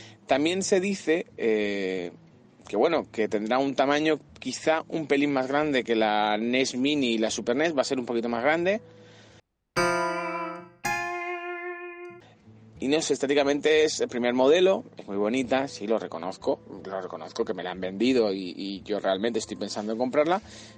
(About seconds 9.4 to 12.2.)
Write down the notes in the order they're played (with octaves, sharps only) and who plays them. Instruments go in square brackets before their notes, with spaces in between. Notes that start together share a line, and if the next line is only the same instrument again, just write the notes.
[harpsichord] F3 [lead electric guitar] E4
[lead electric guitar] F4 [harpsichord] G#5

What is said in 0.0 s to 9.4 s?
También se dice eh, que bueno, que tendrá un tamaño quizá un pelín más grande que la NES Mini y la Super NES, va a ser un poquito más grande.